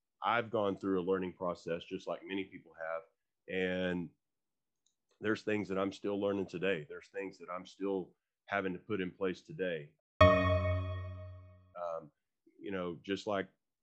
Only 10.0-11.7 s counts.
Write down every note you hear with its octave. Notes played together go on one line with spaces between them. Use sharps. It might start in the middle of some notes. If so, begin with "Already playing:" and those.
F#2 D#5 C#6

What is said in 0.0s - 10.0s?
I've gone through a learning process just like many people have and there's things that I'm still learning today. There's things that I'm still having to put in place today.